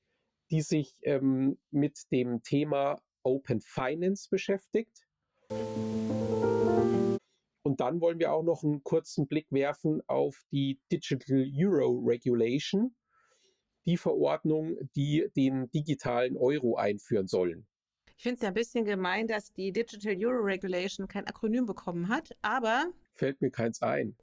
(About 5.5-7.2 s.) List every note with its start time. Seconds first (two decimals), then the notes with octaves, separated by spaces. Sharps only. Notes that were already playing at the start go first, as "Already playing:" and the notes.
Already playing: A2 A4 C5
5.59 A3
5.76 A2
5.92 A3
6.10 A2 C5
6.21 A#4
6.26 A3
6.32 A4
6.42 A2 G4 A#4
6.60 A3
6.67 F4
6.77 A#2 G4
6.94 G3